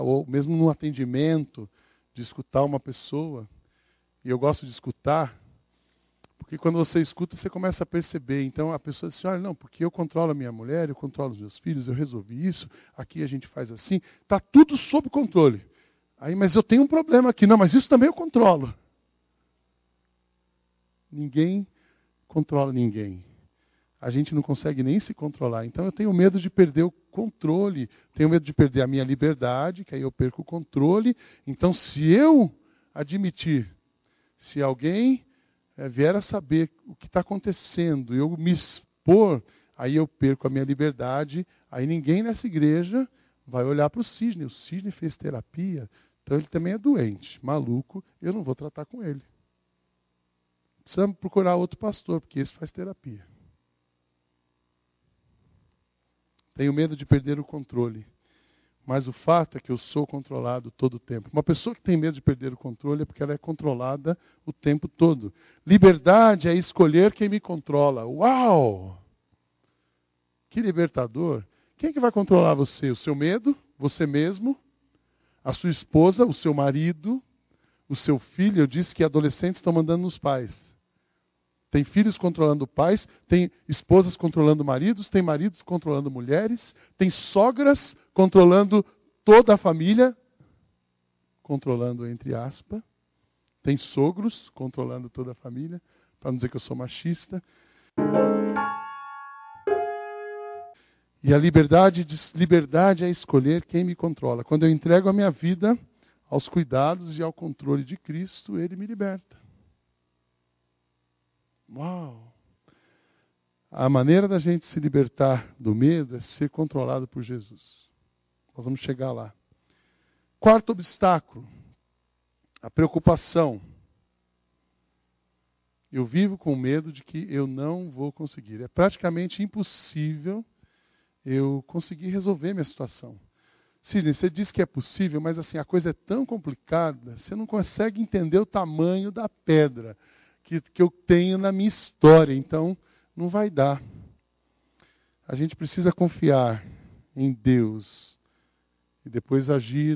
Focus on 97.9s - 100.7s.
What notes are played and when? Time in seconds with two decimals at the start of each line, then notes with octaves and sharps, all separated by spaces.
97.97 D3 D#3 G#3
98.14 G#3 C4 C#4 D#4 A4
98.56 G#5 A5 C#6 F6
99.67 G#4 F5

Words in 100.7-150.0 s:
E a liberdade, liberdade é escolher quem me controla. Quando eu entrego a minha vida aos cuidados e ao controle de Cristo, Ele me liberta. Uau! A maneira da gente se libertar do medo é ser controlado por Jesus. Nós vamos chegar lá. Quarto obstáculo: a preocupação. Eu vivo com medo de que eu não vou conseguir. É praticamente impossível eu conseguir resolver minha situação. Sidney, você diz que é possível, mas assim, a coisa é tão complicada, você não consegue entender o tamanho da pedra que, que eu tenho na minha história. Então, não vai dar. A gente precisa confiar em Deus e depois agir